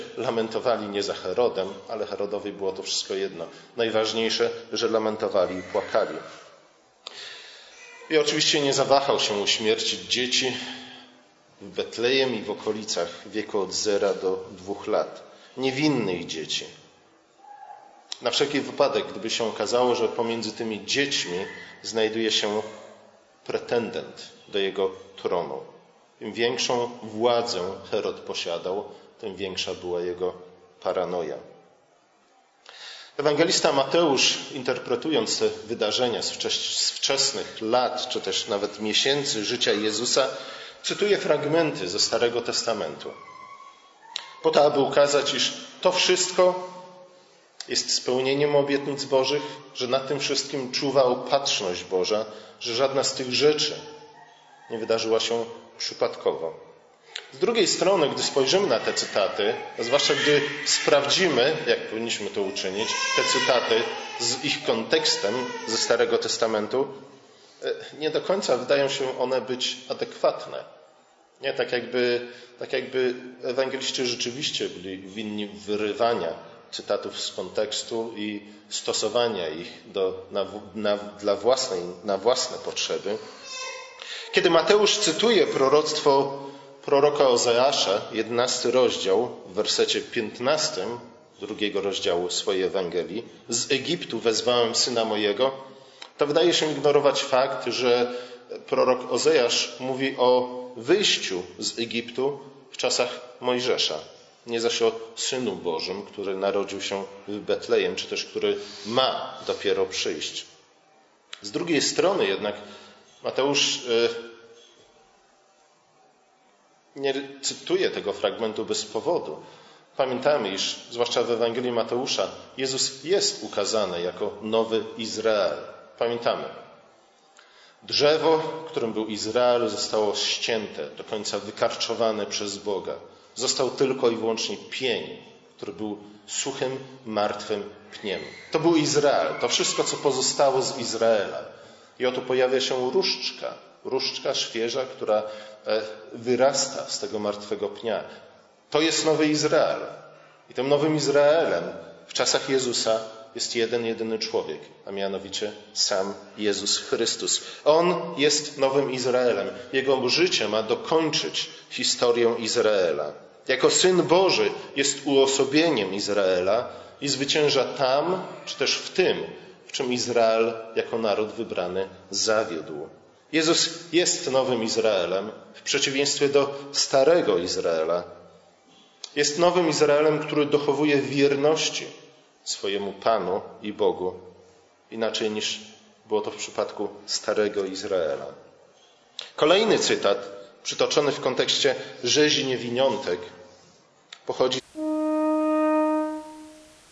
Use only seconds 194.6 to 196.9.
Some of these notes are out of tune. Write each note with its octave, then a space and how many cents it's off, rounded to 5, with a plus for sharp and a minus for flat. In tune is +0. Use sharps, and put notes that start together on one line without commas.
D#4 -10